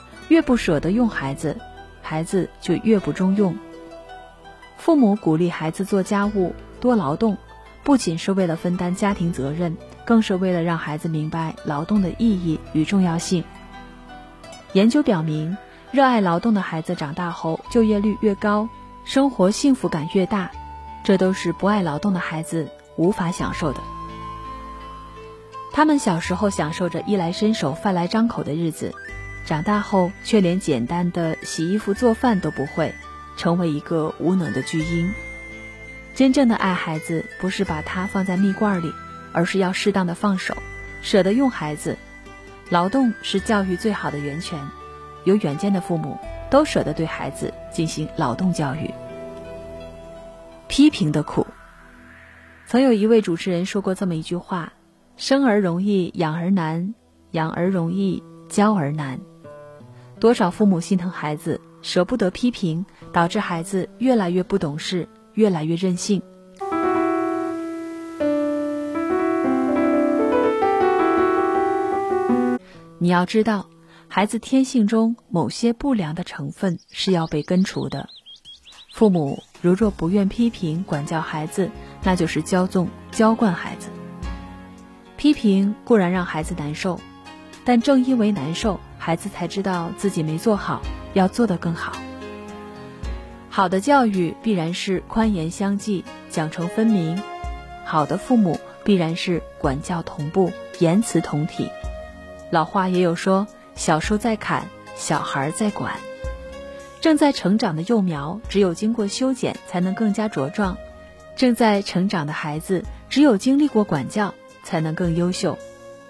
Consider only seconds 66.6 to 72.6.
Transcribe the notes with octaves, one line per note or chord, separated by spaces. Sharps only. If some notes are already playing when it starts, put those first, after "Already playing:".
Already playing: F#4 G4
E4
F#4
E4
D4
E4
F#4
E4
C4
D4
E4
D4
D4
A4
B4
A4
G4
F#4
E4
F#4
G4
G4
G4
F#4
B3